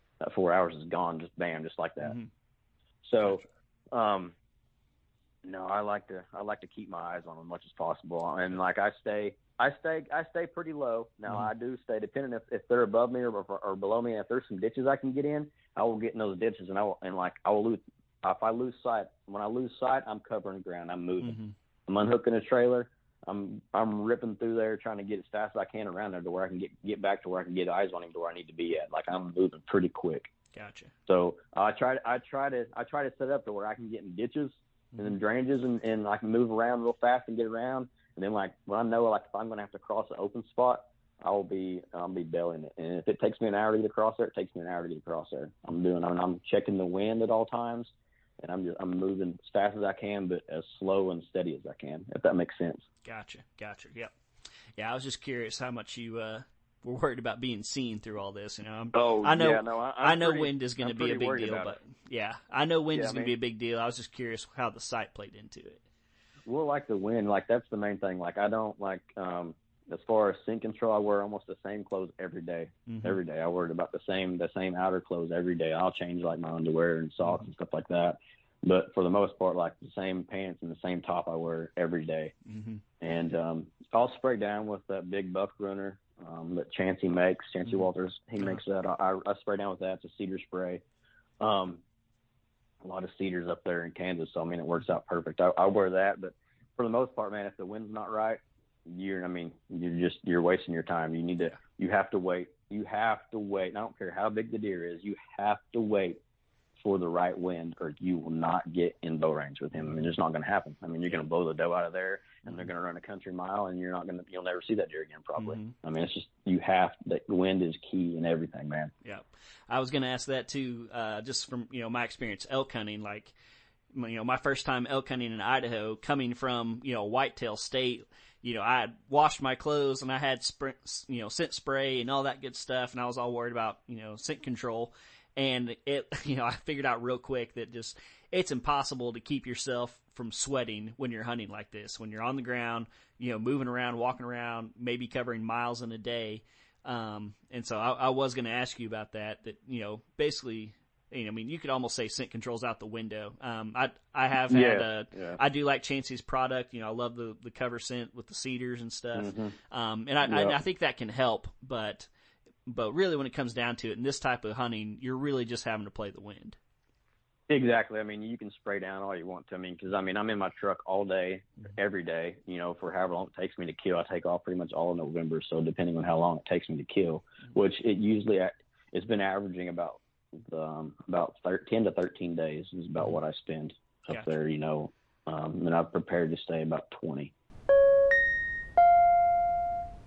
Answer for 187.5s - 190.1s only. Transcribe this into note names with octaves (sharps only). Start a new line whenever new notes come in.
C#5
A#6
F5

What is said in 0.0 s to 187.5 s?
that four hours is gone, just bam, just like that. Mhm. So, um, no, I like to I like to keep my eyes on them as much as possible, and like I stay I stay I stay pretty low. Now Mhm. I do stay depending if if they're above me or, or below me. If there's some ditches I can get in, I will get in those ditches, and I will and like I will lose if I lose sight. When I lose sight, I'm covering ground. I'm moving. Mhm. I'm unhooking a trailer. I'm I'm ripping through there, trying to get as fast as I can around there to where I can get get back to where I can get eyes on him to where I need to be at. Like I'm moving pretty quick. Gotcha. So I try to I try to I try to set up to where I can get in ditches and then mm-hmm. drainages and, and I can move around real fast and get around. And then like when I know like if I'm gonna have to cross an open spot, I'll be I'll be belling it. And if it takes me an hour to get across there, it takes me an hour to get across there. I'm doing I'm, I'm checking the wind at all times and I'm just I'm moving as fast as I can but as slow and steady as I can, if that makes sense. Gotcha. Gotcha. Yep. Yeah, I was just curious how much you uh, were worried about being seen through all this. You know, I'm, Oh, I know. yeah, no, I- I'm know pretty- wind is going to be a big deal, but it. yeah, I know wind Yeah, is I going to be a big deal. I was just curious how the sight played into it. Well, like the wind, like that's the main thing. Like I don't like um as far as scent control, I wear almost the same clothes every day. Mhm. Every day, I wear about the same the same outer clothes every day. I'll change like my underwear and socks and stuff like that. But for the most part, like the same pants and the same top I wear every day. Mm-hmm. And um, I'll spray down with that big buck runner um, that Chancey makes. Chancey Mhm. Walters, he Yeah. makes that. I, I spray down with that. It's a cedar spray. Um, a lot of cedars up there in Kansas, so I mean it works out perfect. I, I wear that, but for the most part, man, if the wind's not right, you're I mean you're just you're wasting your time. You need to you have to wait. You have to wait. And I don't care how big the deer is. You have to wait for the right wind, or you will not get in bow range with him. I mean, it's not going to happen. I mean, you're going to blow the doe out of there, and they're going to run a country mile, and you're not going to. You'll never see that deer again, probably. Mhm. I mean, it's just you have the wind is key in everything, man. Yeah, I was going to ask that too. Uh, just from you know my experience elk hunting, like you know my first time elk hunting in Idaho, coming from you know whitetail state. You know, I had washed my clothes and I had spray, you know scent spray and all that good stuff, and I was all worried about you know scent control. And it, you know, I figured out real quick that just it's impossible to keep yourself from sweating when you're hunting like this. When you're on the ground, you know, moving around, walking around, maybe covering miles in a day. Um, and so I, I was going to ask you about that. That you know, basically, you know, I mean, you could almost say scent controls out the window. Um, I I have had Yeah, uh, yeah. I do like Chancey's product. You know, I love the the cover scent with the cedars and stuff. Um, and I, I, I think that can help, but but really, when it comes down to it, in this type of hunting, you're really just having to play the wind. Exactly. I mean, you can spray down all you want to. I mean, because I mean, I'm in my truck all day, every day. You know, for however long it takes me to kill. I take off pretty much all of November. So depending on how long it takes me to kill, which it usually it's been averaging about um, about thir- ten to thirteen days is about what I spend up Gotcha. there. You know, um, and I've prepared to stay about twenty.